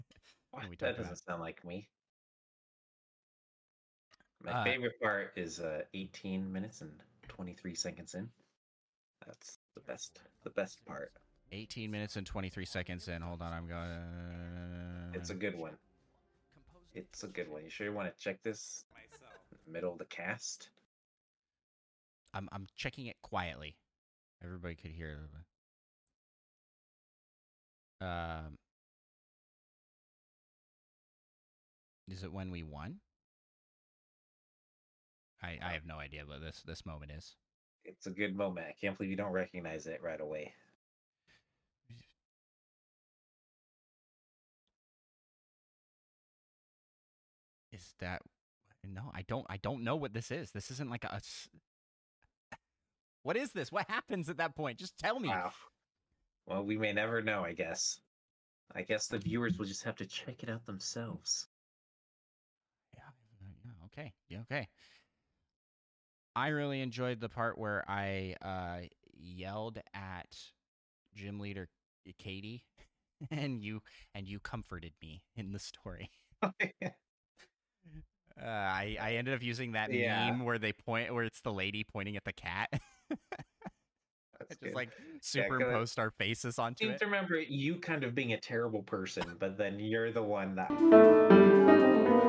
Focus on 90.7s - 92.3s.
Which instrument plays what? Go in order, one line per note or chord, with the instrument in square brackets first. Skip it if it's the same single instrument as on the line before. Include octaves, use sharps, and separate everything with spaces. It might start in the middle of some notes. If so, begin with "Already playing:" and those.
Already playing: [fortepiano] D4
[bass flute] E4
[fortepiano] A3
[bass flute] D#4
[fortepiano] G3
[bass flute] C#4
[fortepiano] D#4
[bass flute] C4
A3
[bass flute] A#3 [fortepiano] B3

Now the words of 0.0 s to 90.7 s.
That doesn't about- sound like me. My Uh, favorite part is uh, 18 minutes and 23 seconds in. That's the best. The best part. 18 minutes and 23 seconds in. Hold on, I'm going. It's a good one. It's a good one. You sure you want to check this? in the Middle of the cast. I'm I'm checking it quietly. Everybody could hear. it. Um, is it when we won? I I have no idea what this this moment is. It's a good moment. I can't believe you don't recognize it right away. Is that no? I don't I don't know what this is. This isn't like a. What is this? What happens at that point? Just tell me. Wow. Well, we may never know, I guess. I guess the viewers will just have to check it out themselves. Yeah, yeah, okay, yeah, okay. I really enjoyed the part where I uh, yelled at gym leader Katy, and you and you comforted me in the story. Uh, I I ended up using that Yeah. meme where they point where it's the lady pointing at the cat. That's Just good. like Yeah, 'cause superimposed our faces I onto seem it. to remember you kind of being a terrible person, but then you're the one that